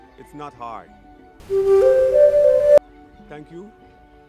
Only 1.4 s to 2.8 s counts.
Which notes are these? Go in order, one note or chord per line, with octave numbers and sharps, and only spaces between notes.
G4
G4
C5
D5
D5
C5
D5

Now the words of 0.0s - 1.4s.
It's not hard.